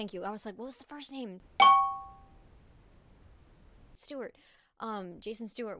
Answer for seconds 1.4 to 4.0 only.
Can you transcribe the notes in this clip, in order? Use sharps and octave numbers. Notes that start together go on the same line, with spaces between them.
G5 C#6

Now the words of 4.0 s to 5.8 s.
Stewart. Um, Jason Stewart.